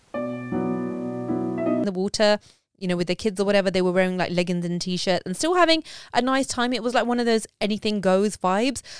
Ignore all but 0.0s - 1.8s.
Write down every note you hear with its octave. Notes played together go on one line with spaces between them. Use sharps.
B2 D5
F#3 B3 E4
B2
F#3 B3 E4
E5
B2 D#4 D#5